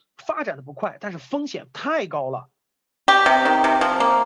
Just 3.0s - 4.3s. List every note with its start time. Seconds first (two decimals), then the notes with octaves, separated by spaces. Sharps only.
3.08 G4
3.26 C3
3.45 D#3
3.64 C3
3.81 F3
4.00 A#3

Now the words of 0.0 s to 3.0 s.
发展的不快，但是风险太高了，